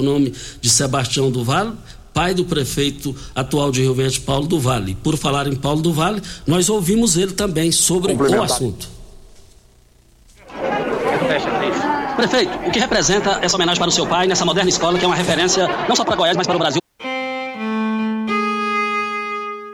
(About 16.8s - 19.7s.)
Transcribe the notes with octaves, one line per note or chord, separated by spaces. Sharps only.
C4
A3
G#4